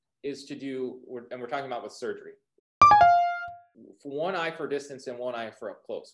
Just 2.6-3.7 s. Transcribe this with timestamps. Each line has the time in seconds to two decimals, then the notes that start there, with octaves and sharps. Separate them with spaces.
2.82 D6
2.91 G#5
3.01 F5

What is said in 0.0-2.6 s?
is to do, and we're talking about with surgery,